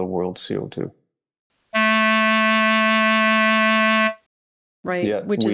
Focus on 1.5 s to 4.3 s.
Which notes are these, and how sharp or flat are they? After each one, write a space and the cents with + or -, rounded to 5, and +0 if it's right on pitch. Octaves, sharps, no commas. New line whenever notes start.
A3 -5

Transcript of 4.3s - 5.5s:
Right. Yet which we